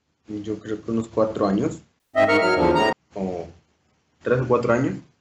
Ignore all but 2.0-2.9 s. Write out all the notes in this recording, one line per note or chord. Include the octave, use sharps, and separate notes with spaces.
G#2 C4 D#5 E5
G#2 A#4 C#6 F6
F#3 F6
E2 D3 F3
A2 A#5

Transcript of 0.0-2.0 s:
yo creo que unos cuatro años,